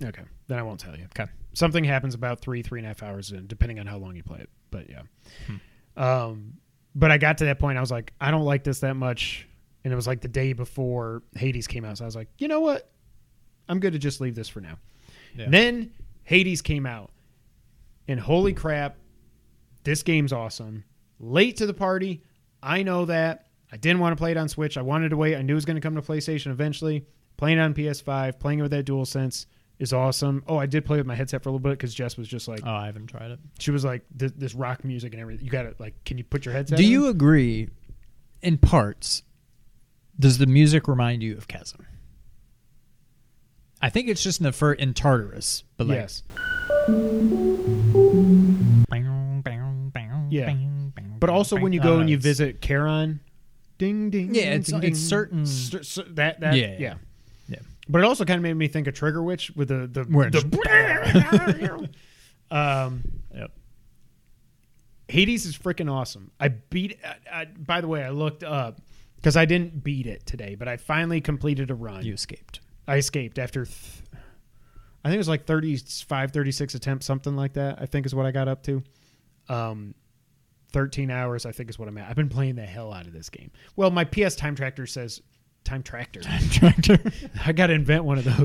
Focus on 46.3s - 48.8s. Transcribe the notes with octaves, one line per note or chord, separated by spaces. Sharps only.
F#6
D5
A3
F#4
A2
G4
F#3
A#2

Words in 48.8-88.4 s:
yeah, Yeah. But also when you go and you visit Charon, ding ding. Yeah, it's- ding, it's ding, certain- cer- cer- that that Yeah. yeah. Yeah. But it also kind of made me think of Trigger Witch with the the, Where the um Yep. Hades is freaking awesome. I beat. I, I, by the way, I looked up because I didn't beat it today, but I finally completed a run. You escaped. I escaped after, th- I think it was like 35, 36 attempts, something like that. I think is what I got up to. Um, 13 hours, I think is what I'm at. I've been playing the hell out of this game. Well, my PS Time Tractor says Time Tractor. Time Tractor. I got to invent one of those.